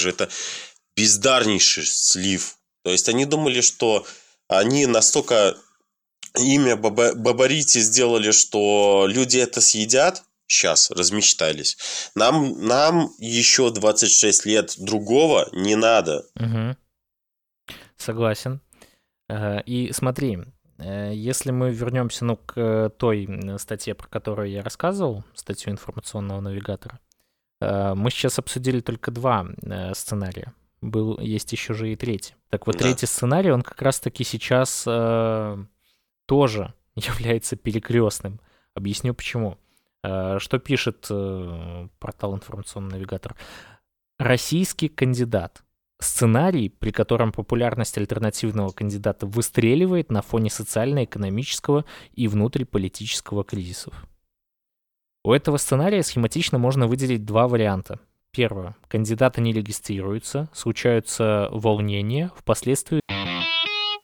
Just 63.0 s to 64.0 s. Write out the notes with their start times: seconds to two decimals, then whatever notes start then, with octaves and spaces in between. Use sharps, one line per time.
63.10 G2
63.25 F2
63.41 E4
63.66 G#4